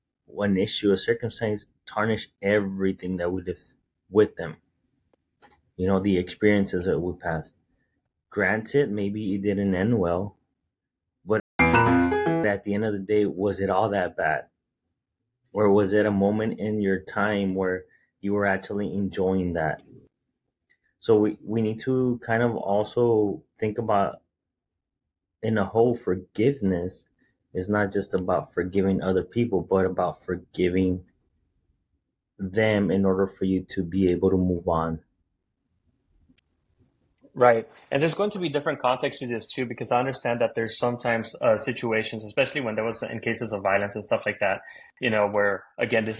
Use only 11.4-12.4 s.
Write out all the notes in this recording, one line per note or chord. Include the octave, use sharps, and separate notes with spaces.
E2 C7 D7
A#2 A#5 B5 F#6 E7
F2 F3
G#4
E3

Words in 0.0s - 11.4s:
one issue a circumstance tarnish everything that we live with them. You know the experiences that we passed. Granted maybe it didn't end well but